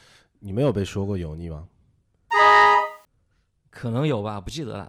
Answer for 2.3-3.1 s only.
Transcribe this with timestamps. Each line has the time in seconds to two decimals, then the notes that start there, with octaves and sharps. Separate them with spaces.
2.31 A#5
2.34 G#4
2.36 B5
2.39 D#5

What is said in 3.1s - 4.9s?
可能有吧，不记得了。